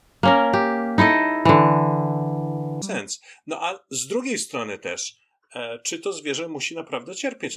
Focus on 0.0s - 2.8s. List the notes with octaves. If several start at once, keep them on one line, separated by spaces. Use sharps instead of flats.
A#3 C#4 A#4
G4
D#4 E4 A4 D#5
D3 E3